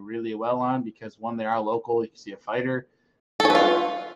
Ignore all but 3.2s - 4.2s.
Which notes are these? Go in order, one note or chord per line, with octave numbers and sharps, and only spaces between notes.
A4
C#5
B4
F4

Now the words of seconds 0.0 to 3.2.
really well on because one, they are local. You can see a Feider.